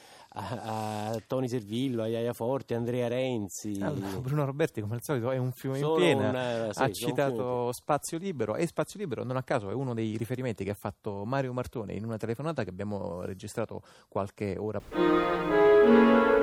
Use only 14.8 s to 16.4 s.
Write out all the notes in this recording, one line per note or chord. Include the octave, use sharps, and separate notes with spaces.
D#3 F3 D#4 F4
E4 G#4 C#5
A#3 C#4 G#4 A4 B4